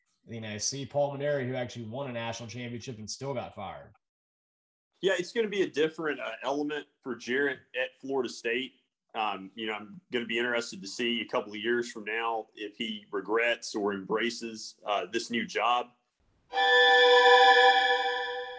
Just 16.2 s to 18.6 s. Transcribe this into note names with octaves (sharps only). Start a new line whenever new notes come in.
B4 G5 G#6 A6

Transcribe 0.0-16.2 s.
You know, see Paul Mainieri, who actually won a national championship and still got fired. Yeah, it's going to be a different uh, element for Jarrett at Florida State. Um, you know, I'm going to be interested to see a couple of years from now if he regrets or embraces uh, this new job.